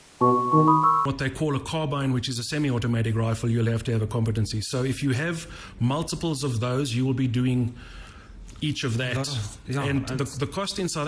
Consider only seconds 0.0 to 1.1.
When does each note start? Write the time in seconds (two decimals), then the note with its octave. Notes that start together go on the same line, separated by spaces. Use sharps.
0.21 B2 A5 C#6
0.52 D#3 A5 C#6
0.67 B5 D#6
0.83 C#6 E6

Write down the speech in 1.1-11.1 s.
what they call a carbine, which is a semi automatic rifle, you'll have to have a competency. So, if you have multiples of those, you will be doing each of that. Of, yeah, and the, the, cost in South